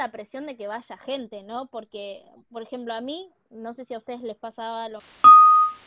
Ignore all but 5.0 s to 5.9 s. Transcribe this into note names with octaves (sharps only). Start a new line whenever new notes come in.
D#6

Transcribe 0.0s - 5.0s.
la presión de que vaya gente, ¿no? Porque, por ejemplo, a mí, no sé si a ustedes les pasaba lo